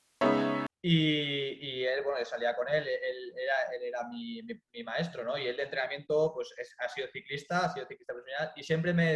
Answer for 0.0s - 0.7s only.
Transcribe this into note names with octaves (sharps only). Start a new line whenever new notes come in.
C#3 G#3 B3 D#4 C#5 E5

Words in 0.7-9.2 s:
Y, él, bueno, salía con él, él era, él era mi, mi, maestro, ¿no? Y él de entrenamiento, pues ha sido ciclista, ha sido ciclista profesional, y siempre me